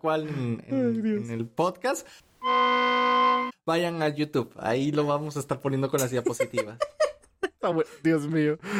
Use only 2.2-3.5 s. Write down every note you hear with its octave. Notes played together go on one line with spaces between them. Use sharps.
B3 C6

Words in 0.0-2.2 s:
cual en, el podcast.